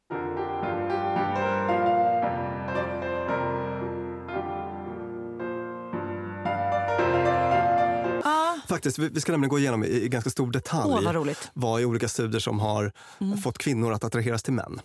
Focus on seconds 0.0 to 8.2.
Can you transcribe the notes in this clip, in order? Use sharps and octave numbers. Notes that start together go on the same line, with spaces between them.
F2 D3 F3 A#4
G4
G2 F4
F3
G4
G2 G3 G4
C5
A#4
A#2 F3 F5
F5
F2 C3 G3
C5
F2 F3 D5
C5
F2 C3 G3 A#4
F2 F3
F4
F2 D3 G3 G4
A#2 F3
A#2 F3 C5
G2 F3
G2 G3 F5
D5
A#4
F2 C3 F3 C5
F5
D5
A#2 F3 F5
D5
A#2 F3 C5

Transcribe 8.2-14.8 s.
Ja. Faktiskt, vi, ska nämligen gå igenom i, ganska stor detalj Åh, vad roligt. vad i olika studier som har fått kvinnor att attraheras till män.